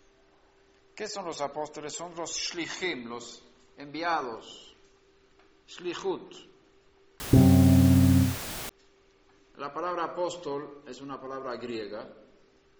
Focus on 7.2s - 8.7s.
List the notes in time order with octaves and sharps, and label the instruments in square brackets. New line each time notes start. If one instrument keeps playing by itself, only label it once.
[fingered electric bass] F#2 C3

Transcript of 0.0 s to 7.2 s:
¿Qué son los apóstoles? Son los shlichim, los enviados. Shlichut.